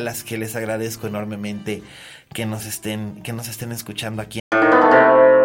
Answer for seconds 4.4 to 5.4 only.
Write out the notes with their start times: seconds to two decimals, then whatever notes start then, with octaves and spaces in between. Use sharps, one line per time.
4.52 A2
4.62 D#3
4.72 B3
4.81 A3
4.91 C3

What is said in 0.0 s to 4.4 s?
las que les agradezco enormemente que nos estén, que nos estén escuchando aquí